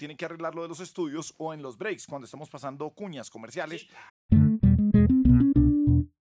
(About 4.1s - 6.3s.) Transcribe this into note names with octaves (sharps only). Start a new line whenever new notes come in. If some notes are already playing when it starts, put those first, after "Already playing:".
F#2 D3 A3
E2 B2 G3
G#3
E2 B2 G#3
C4
C2 B2 B3
C#4
C2 B2 D4
E2 B2